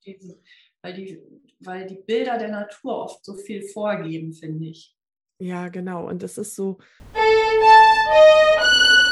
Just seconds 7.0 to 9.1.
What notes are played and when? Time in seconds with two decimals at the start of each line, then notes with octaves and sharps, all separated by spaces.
7.17 A4
7.63 A5
8.12 D#5
8.62 F#6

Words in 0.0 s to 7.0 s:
Diese, weil, die, weil die Bilder der Natur oft so viel vorgeben, finde ich. Ja, genau. Und es ist so,